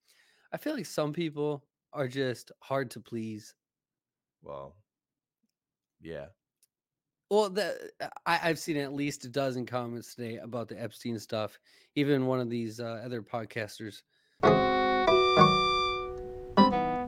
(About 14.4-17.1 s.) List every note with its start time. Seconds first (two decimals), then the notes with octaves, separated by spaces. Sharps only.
14.44 C#3 E3 G#3 C4 F#4 G#4 C5
15.08 E4 F#4 B4 D6
15.37 D#3 F#3 C#6
16.57 G3 B3 C4 D4 B5
16.72 E3 B3 D#4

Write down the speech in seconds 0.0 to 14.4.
I feel like some people are just hard to please. Well, yeah. Well, the, I, I've seen at least a dozen comments today about the Epstein stuff. Even one of these uh, other podcasters